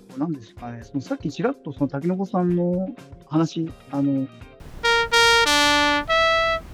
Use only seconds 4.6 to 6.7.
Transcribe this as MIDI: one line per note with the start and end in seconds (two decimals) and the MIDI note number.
4.84 5.03 70
5.12 5.46 70
5.46 5.99 62
6.09 6.55 76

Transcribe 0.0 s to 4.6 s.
なんですかね、そのさっきちらっとその滝の子さんの話、あの、